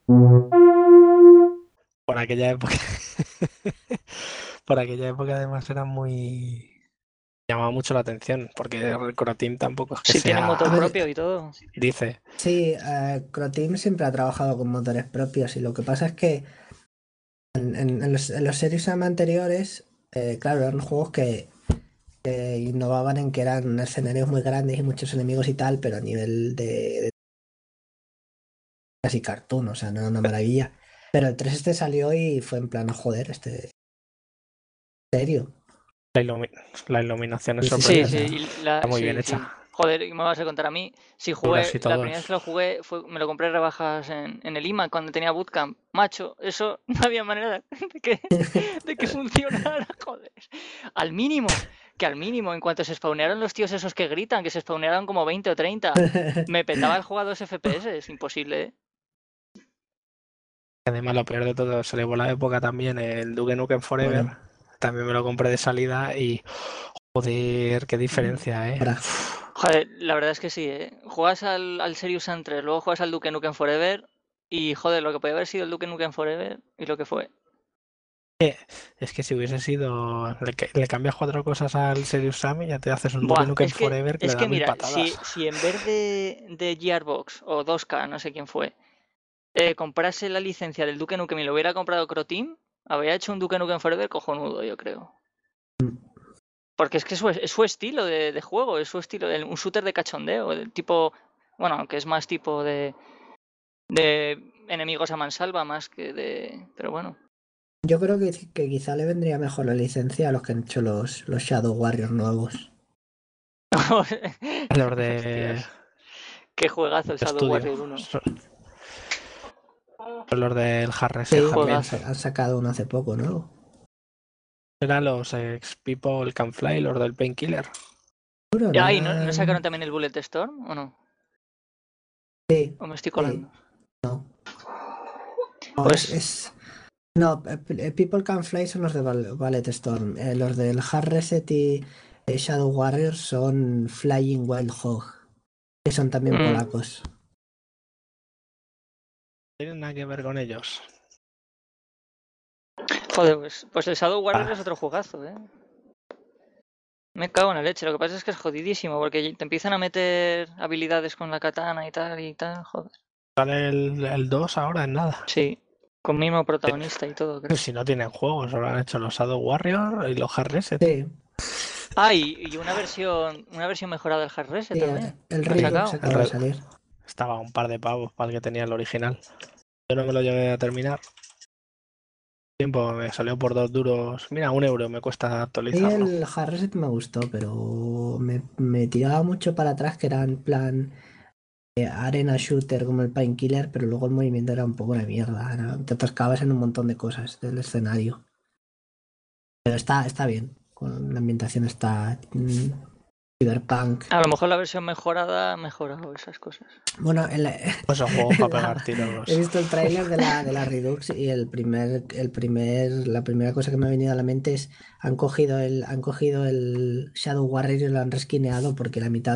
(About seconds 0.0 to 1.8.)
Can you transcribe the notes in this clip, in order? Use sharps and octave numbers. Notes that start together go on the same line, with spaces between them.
B2
F4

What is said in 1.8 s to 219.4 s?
por aquella época. por aquella época además era muy... llamaba mucho la atención porque el Croteam tampoco es que Sí, tiene sea- motor A ver, propio y todo. Dice, Sí, eh, Croteam siempre ha trabajado con motores propios y lo que pasa es que en, en- en los, en los Serious Sam anteriores, eh, claro, eran juegos que, que innovaban en que eran escenarios muy grandes y muchos enemigos y tal, pero a nivel de, de casi cartoon, o sea, no era una maravilla. Pero el 3 este salió y fue en plan, "Oh, joder, este... ¿En serio? La, ilumi- la iluminación es Sí, sí, Sí, sorprendente. sí. y la- Está muy sí, bien sí. hecha. Joder, ¿y me vas a contar a mí? Si jugué, la primera vez que lo jugué, fue, me lo compré rebajas en, en el IMA cuando tenía bootcamp. Macho, eso no había manera de que, de que funcionara, joder. Al mínimo, que al mínimo, en cuanto se spawnearon los tíos esos que gritan, que se spawnearon como 20 o 30, me petaba el juego a 2 FPS, es imposible. ¿eh? Además, lo peor de todo, se le voló la época también el Duke Nukem Forever. Bueno. También me lo compré de salida y. Joder, qué diferencia, ¿eh? Joder, la verdad es que sí, ¿eh? Juegas al, al Serious Sam 3, luego juegas al Duke Nukem Forever y, joder, lo que podía haber sido el Duke Nukem Forever y lo que fue. Es que si hubiese sido. Le, le cambias cuatro cosas al Serious Sam y ya te haces un Buah, Duke Nukem es que, Forever que es le que da mira, si, si en vez de, de Gearbox o 2K, no sé quién fue, eh, comprase la licencia del Duke Nukem y lo hubiera comprado Croteam, habría hecho un Duke Nukem Forever cojonudo, yo creo. Porque es que es su, es su estilo de, de juego, es su estilo, de, un shooter de cachondeo, del tipo, bueno, que es más tipo de, de enemigos a mansalva más que de... Pero bueno. Yo creo que, que quizá le vendría mejor la licencia a los que han hecho los, los Shadow Warriors nuevos. Los de. Qué juegazo el Shadow estudio. Warrior 1. Los del Sí, también. juegazo. han sacado uno hace poco, ¿no? Eran los ex People Can Fly, los del Painkiller. Ah, ¿y no, no sacaron también el Bullet Storm o no? Sí, ¿O me estoy colando? no. No, Pues- es, es- No, eh, eh, People Can Fly son los de Ballet Storm. Eh, los del Hard Reset y Shadow Warriors son Flying Wild Hog. Que son también Mm. polacos. No tienen nada que ver con ellos. Joder, pues, pues el Shadow Warrior Ah. es otro juegazo, ¿eh? Me cago en la leche. Lo que pasa es que es jodidísimo porque te empiezan a meter habilidades con la katana y tal y tal. Joder. Sale el, el 2 ahora en nada. Sí. Con mismo protagonista y todo, creo. Si no tienen juegos, solo han hecho los Shadow Warrior y los Hard Reset. Sí, Ah, y, y una versión una versión mejorada del Hard Reset sí, también. el ¿Lo de El re- salir. Estaba un par de pavos para el que tenía el original. Yo no me lo llegué a terminar. Tiempo me salió por dos duros. Mira, un euro me cuesta Y actualizarlo. el Hard Reset me gustó, pero me, me tiraba mucho para atrás, que era en plan eh, arena shooter como el Painkiller, pero luego el movimiento era un poco de mierda. te atascabas en un montón de cosas del escenario. Pero está, está bien. La ambientación está mm, cyberpunk. A lo mejor la versión mejorada ha mejorado esas cosas. Bueno, en la- Pues son juegos para pegar tiros. he visto el tráiler de la, de la Redux y el primer, el primer, la primera cosa que me ha venido a la mente es han cogido el, han cogido el Shadow Warrior y lo han resquineado porque la mitad